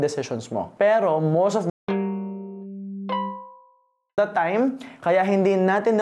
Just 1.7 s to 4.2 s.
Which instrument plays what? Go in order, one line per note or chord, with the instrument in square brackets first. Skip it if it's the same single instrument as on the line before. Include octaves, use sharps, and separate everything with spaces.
[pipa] F#3 A#3 [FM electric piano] G3
[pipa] C5 B5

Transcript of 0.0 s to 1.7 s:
decisions mo. Pero most of